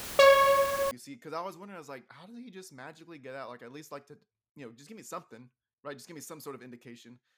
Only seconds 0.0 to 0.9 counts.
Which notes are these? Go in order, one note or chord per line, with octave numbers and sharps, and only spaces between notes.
C#5